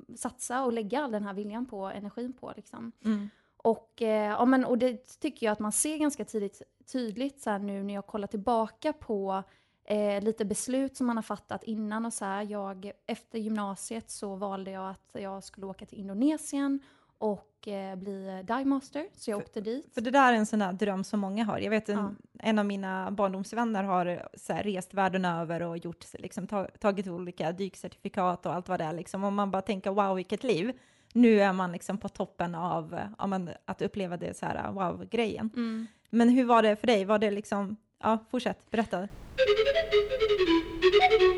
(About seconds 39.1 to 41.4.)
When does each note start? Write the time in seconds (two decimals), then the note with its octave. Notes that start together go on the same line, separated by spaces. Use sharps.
39.38 C5
39.47 G#4
39.56 A4
39.65 C#5
39.75 E5
39.92 G#4
40.10 C5
40.19 A4
40.29 G#4
40.38 F#4
40.46 E4
40.82 F#4
40.92 G#4
41.00 F#5
41.10 A4
41.19 F#4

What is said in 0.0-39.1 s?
satsa och lägga all den här viljan på, energin på. Liksom. Mm. Och, eh, ja, men, och det tycker jag att man ser ganska tidigt, tydligt så nu när jag kollar tillbaka på eh, lite beslut som man har fattat innan och så här. Jag, efter gymnasiet så valde jag att jag skulle åka till Indonesien och eh, bli dive master, så jag för, åkte dit. För det där är en sån där dröm som många har. Jag vet en, ja. en av mina barndomsvänner har så här, rest världen över och gjort, liksom, tagit olika dykcertifikat och allt vad det är. Liksom. Och man bara tänker wow, vilket liv. Nu är man liksom på toppen av ja, men, att uppleva det så här wow-grejen. Mm. Men hur var det för dig? Var det liksom, ja, fortsätt, berätta.